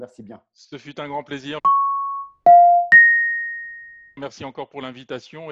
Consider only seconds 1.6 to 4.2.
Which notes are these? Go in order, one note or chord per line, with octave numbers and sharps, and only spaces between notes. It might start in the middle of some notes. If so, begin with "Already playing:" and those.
C#6
F5
A#6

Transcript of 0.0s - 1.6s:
Merci bien. Ce fut un grand plaisir.